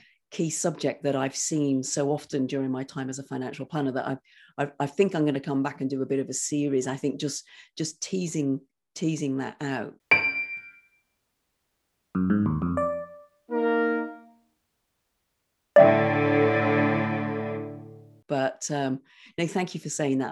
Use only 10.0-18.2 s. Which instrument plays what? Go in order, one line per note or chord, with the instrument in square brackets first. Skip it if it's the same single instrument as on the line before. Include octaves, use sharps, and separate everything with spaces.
[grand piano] D7
[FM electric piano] F#2
G#2
D#2
F2
D5
[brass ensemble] A#3 D#4 A#4
[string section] A2 D3 [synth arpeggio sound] D5 E5 G5